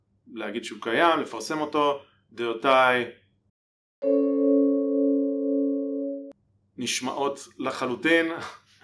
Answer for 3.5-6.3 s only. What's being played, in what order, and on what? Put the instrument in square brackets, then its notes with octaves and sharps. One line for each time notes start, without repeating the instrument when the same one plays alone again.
[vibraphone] C#4 A4 C5 C#5